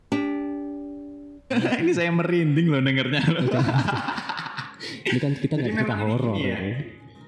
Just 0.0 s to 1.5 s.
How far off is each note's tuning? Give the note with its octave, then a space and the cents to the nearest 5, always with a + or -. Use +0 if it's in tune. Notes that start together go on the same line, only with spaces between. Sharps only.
D4 -30 G4 +15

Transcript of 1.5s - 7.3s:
ini saya merinding loh dengernya. ini kan kita nggak cerita horor. iya. ya.